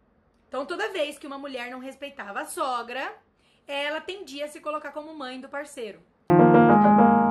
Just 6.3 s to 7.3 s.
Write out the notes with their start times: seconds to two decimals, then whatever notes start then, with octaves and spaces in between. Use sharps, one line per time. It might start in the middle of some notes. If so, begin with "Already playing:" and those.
Already playing: D#3 F3
6.39 A#3
6.54 A#3
6.69 G#3
6.84 G#3
6.98 A#3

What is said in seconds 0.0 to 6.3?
Então, toda vez que uma mulher não respeitava a sogra, ela tendia a se colocar como mãe do parceiro.